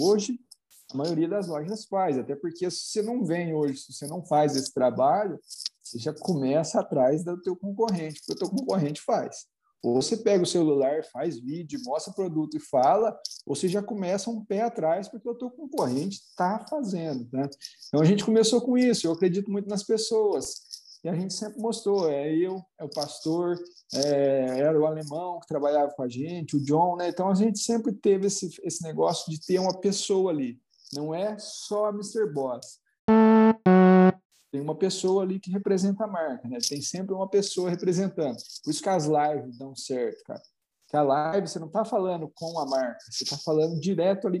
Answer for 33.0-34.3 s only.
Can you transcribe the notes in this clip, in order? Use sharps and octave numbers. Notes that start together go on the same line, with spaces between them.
A3
F#3